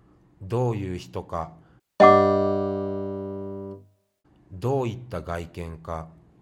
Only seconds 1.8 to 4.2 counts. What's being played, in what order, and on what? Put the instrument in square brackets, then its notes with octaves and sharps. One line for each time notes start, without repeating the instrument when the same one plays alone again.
[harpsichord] G2 [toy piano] D#5 F#5 D6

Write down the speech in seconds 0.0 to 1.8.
どういう人か、